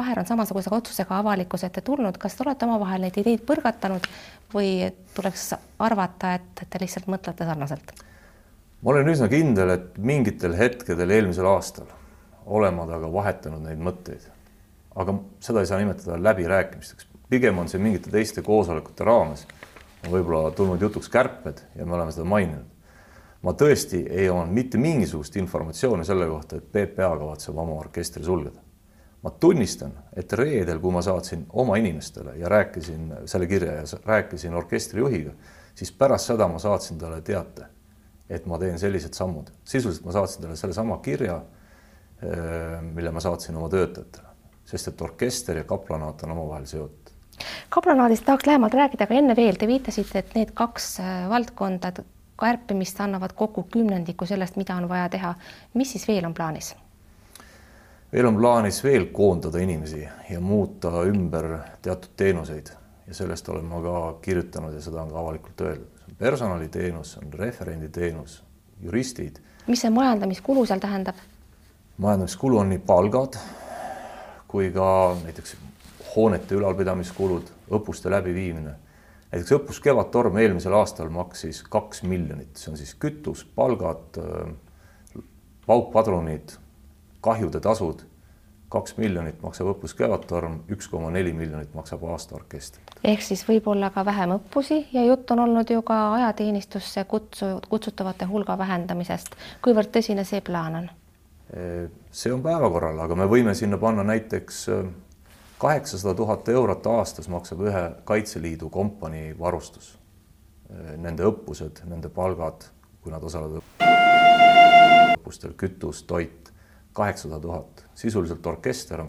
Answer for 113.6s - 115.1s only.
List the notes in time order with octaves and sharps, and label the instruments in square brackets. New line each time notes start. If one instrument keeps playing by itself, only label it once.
[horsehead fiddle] F5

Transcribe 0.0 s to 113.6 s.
Vaher on samasuguse otsusega avalikkuse ette tulnud, kas te olete omavahel neid ideid põrgatanud või tuleks arvata, et te lihtsalt mõtlete sarnaselt? ma olen üsna kindel, et mingitel hetkedel eelmisel aastal olen ma temaga vahetanud neid mõtteid. aga seda ei saa nimetada läbirääkimisteks, pigem on see mingite teiste koosolekute raames võib-olla tulnud jutuks kärped ja me oleme seda maininud. ma tõesti ei omanud mitte mingisugust informatsiooni selle kohta, et PPA kavatseb oma orkestri sulgeda. ma tunnistan, et reedel, kui ma saatsin oma inimestele ja rääkisin selle kirja ja rääkisin orkestri juhiga, siis pärast seda ma saatsin talle teate, et ma teen sellised sammud. sisuliselt ma saatsin talle sellesama kirja, eh, mille ma saatsin oma töötajatele, sest et orkester ja kaplanaat on omavahel seotud kaplanaadist tahaks lähemalt rääkida, aga enne veel, te viitasite, et need kaks äh, valdkonda kärpimist annavad kokku kümnendiku sellest, mida on vaja teha. mis siis veel on plaanis? veel on plaanis veel koondada inimesi ja muuta ümber teatud teenuseid ja sellest olen ma ka kirjutanud ja seda on ka avalikult öeldud. personaliteenus, on referenditeenus, juristid. mis see majandamiskulu seal tähendab? majandamiskulu on nii palgad kui ka näiteks hoonete ülalpidamiskulud, õppuste läbiviimine. näiteks õppus Kevadtorm eelmisel aastal maksis kaks miljonit, see on siis kütus, palgad, paukpadrunid, kahjude tasud. kaks miljonit maksab õppus Kevadtorm, üks koma neli miljonit maksab aastaorkester. ehk siis võib-olla ka vähem õppusi ja jutt on olnud ju ka ajateenistusse kutsu, kutsutavate hulga vähendamisest. kuivõrd tõsine see plaan on? see on päevakorral, aga me võime sinna panna näiteks kaheksasada tuhat eurot aastas maksab ühe Kaitseliidu kompanii varustus. Nende õppused, nende palgad, kui nad osalevad